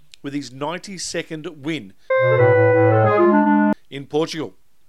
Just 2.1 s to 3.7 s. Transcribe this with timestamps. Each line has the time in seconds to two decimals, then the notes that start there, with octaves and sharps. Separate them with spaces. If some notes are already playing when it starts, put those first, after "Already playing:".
Already playing: C5
2.19 B2
2.30 A4
2.37 A2 B4
2.55 A2
2.73 A2
2.91 G#3 A4
3.05 G#3 G#4
3.18 F4
3.27 G#3 D4
3.45 G#3 D4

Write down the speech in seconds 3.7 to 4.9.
in Portugal.